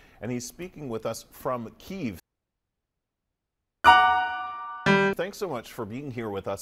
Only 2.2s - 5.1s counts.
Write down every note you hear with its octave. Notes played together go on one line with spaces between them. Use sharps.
F#5 A#5 D6 F#6
G3